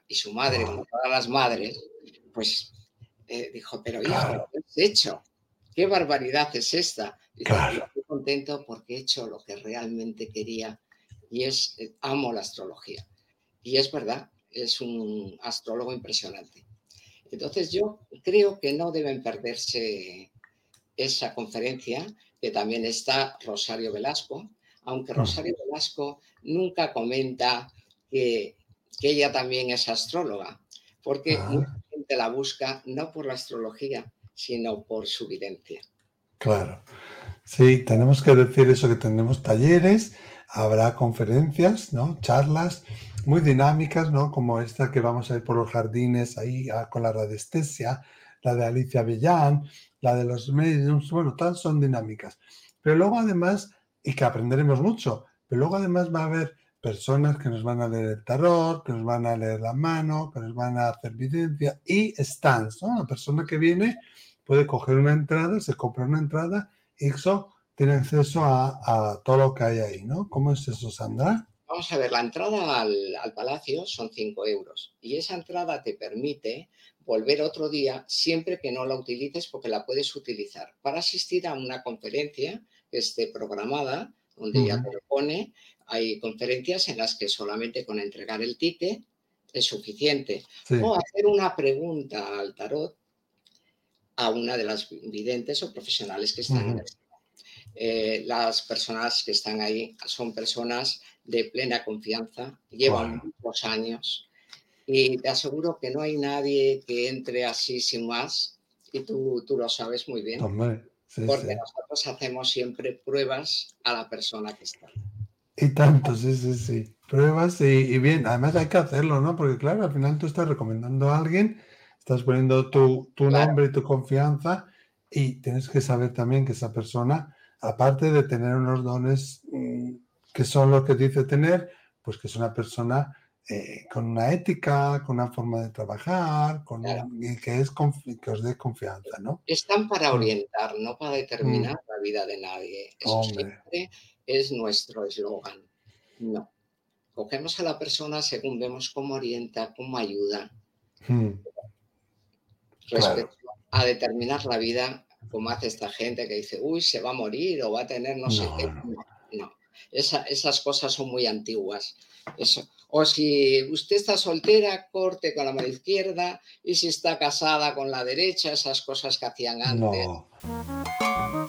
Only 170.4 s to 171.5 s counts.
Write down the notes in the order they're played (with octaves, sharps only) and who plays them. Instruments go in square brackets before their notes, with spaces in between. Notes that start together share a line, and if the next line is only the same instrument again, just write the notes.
[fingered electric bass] E2 [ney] A#3
[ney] C#4
[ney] F#5 [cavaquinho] C6
[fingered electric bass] A3 [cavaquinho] C#5 C6 D6
[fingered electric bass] A#1 A2 G#3
[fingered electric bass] D#3 [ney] D#4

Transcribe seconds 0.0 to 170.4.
Y su madre, como todas las madres, pues eh, dijo, pero hijo, ¿qué has hecho? ¿Qué barbaridad es esta? Y estoy contento porque he hecho lo que realmente quería y es, eh, amo la astrología. Y es verdad, es un astrólogo impresionante. Entonces yo creo que no deben perderse esa conferencia, que también está Rosario Velasco, aunque mm. Rosario Velasco nunca comenta que, ella también es astróloga, porque ah. La busca no por la astrología, sino por su videncia. Claro. Sí, tenemos que decir eso, que tenemos talleres, habrá conferencias, ¿no? Charlas muy dinámicas, ¿no? Como esta que vamos a ir por los jardines ahí ah, con la radiestesia, la de Alicia Villán, la de los mediums, bueno, todas son dinámicas. Pero luego además, y que aprenderemos mucho, pero luego además va a haber personas que nos van a leer el tarot, que nos van a leer la mano, que nos van a hacer evidencia y stands, ¿no? La persona que viene puede coger una entrada, se compra una entrada y eso tiene acceso a, a todo lo que hay ahí, ¿no? ¿Cómo es eso, Sandra? Vamos a ver, la entrada al, palacio son 5 euros y esa entrada te permite volver otro día siempre que no la utilices porque la puedes utilizar para asistir a una conferencia que esté programada, donde ya te lo pone. Hay conferencias en las que solamente con entregar el ticket es suficiente. O hacer una pregunta al tarot a una de las videntes o profesionales que están en el eh, las personas que están ahí son personas de plena confianza, llevan muchos años y te aseguro que no hay nadie que entre así sin más y tú, tú lo sabes muy bien. porque nosotros hacemos siempre pruebas a la persona que está. Y tanto, sí, sí, sí. Pruebas y, bien, además hay que hacerlo, ¿no? Porque claro, al final tú estás recomendando a alguien, estás poniendo tu, tu nombre y tu confianza y tienes que saber también que esa persona aparte de tener unos dones mm, que son los que dice tener, pues que es una persona eh, con una ética, con una forma de trabajar, con que, es, que os dé confianza, ¿no? Están para orientar, no para determinar mm. la vida de nadie. Eso siempre es nuestro eslogan. No. Cogemos a la persona según vemos cómo orienta, cómo ayuda. Respecto a determinar la vida como hace esta gente que dice, uy, se va a morir o va a tener no, sé qué. No, esas cosas son muy antiguas. Eso. O si usted está soltera, corte con la mano izquierda y si está casada con la derecha, esas cosas que hacían antes.